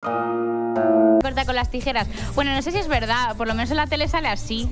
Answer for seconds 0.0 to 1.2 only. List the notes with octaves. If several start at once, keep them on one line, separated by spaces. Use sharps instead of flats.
A#2 D#5 F5
A2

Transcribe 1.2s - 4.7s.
corta con las tijeras. Bueno, no sé si es verdad, por lo menos en la tele sale así.